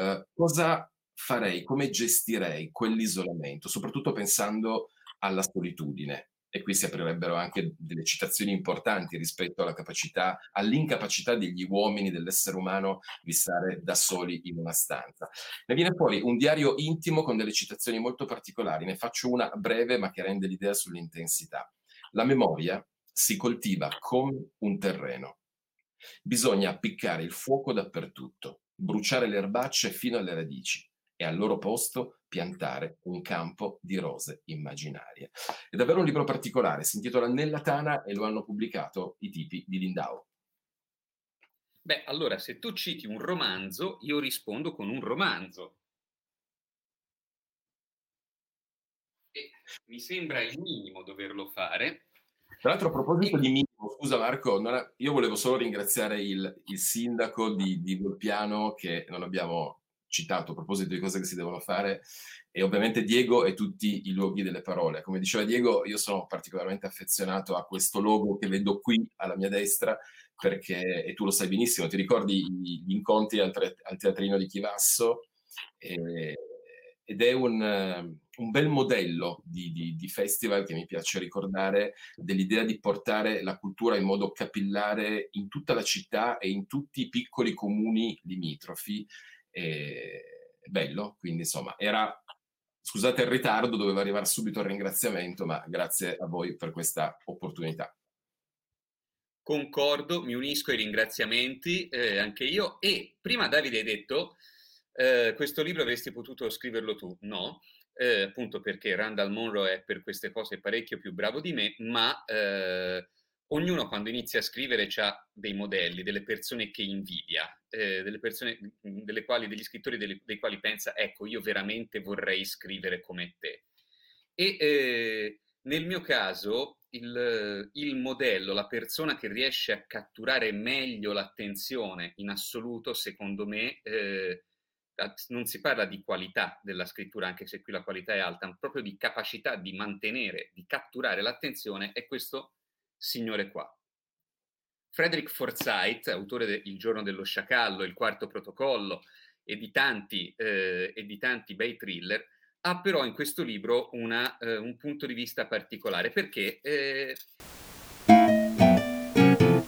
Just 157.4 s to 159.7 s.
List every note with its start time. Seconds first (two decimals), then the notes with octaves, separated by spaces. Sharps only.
158.08 A3 D#4 E4 F5 G5
158.28 D#5
158.58 F2 F#3 B3 E5 G5
158.77 D5
159.15 C3 F#3 C#4 A#4
159.40 C3 E3 F3 B3 A4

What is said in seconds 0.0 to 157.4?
cosa farei, come gestirei quell'isolamento, soprattutto pensando alla solitudine. E qui si aprirebbero anche delle citazioni importanti rispetto alla capacità, all'incapacità degli uomini, dell'essere umano, di stare da soli in una stanza. Ne viene fuori un diario intimo con delle citazioni molto particolari. Ne faccio una breve ma che rende l'idea sull'intensità. La memoria si coltiva come un terreno. Bisogna appiccare il fuoco dappertutto, bruciare le erbacce fino alle radici e al loro posto piantare un campo di rose immaginarie. È davvero un libro particolare, si intitola Nella Tana e lo hanno pubblicato i tipi di Lindau. Beh, allora, se tu citi un romanzo, io rispondo con un romanzo. E mi sembra il minimo doverlo fare. Tra l'altro, a proposito di minimo, scusa Marco, è... io volevo solo ringraziare il, il sindaco di, di Volpiano che non abbiamo citato a proposito di cose che si devono fare e ovviamente Diego e tutti i luoghi delle parole. Come diceva Diego, io sono particolarmente affezionato a questo logo che vedo qui alla mia destra perché, e tu lo sai benissimo, ti ricordi gli incontri al, tre, al teatrino di Chivasso e, ed è un, un bel modello di, di, di, festival che mi piace ricordare dell'idea di portare la cultura in modo capillare in tutta la città e in tutti i piccoli comuni limitrofi e bello, quindi insomma era scusate il ritardo, doveva arrivare subito il ringraziamento, ma grazie a voi per questa opportunità. Concordo, mi unisco ai ringraziamenti eh, anche io e prima Davide hai detto eh, questo libro avresti potuto scriverlo tu, no, eh, appunto perché Randall Monroe è per queste cose parecchio più bravo di me, ma eh, ognuno quando inizia a scrivere ha dei modelli, delle persone che invidia, eh, delle persone delle quali, degli scrittori delle, dei quali pensa, ecco, io veramente vorrei scrivere come te. E eh, nel mio caso il, il, modello, la persona che riesce a catturare meglio l'attenzione in assoluto, secondo me, eh, non si parla di qualità della scrittura, anche se qui la qualità è alta, ma proprio di capacità di mantenere, di catturare l'attenzione, è questo signore qua. Frederick Forsyth, autore de Il giorno dello sciacallo, Il quarto protocollo e di tanti, eh, e di tanti bei thriller, ha però in questo libro una, eh, un punto di vista particolare perché eh,